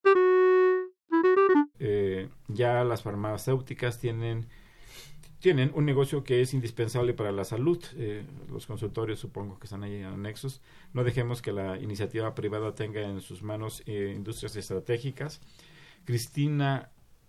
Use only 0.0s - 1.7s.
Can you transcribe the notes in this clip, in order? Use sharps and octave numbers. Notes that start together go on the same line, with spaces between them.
G4
F#4
E4
F#4
G4
F#4
D4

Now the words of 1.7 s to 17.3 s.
Eh, ya las farmacéuticas tienen tienen un negocio que es indispensable para la salud. Eh, los consultorios supongo que están ahí anexos. No dejemos que la iniciativa privada tenga en sus manos eh, industrias estratégicas. Cristina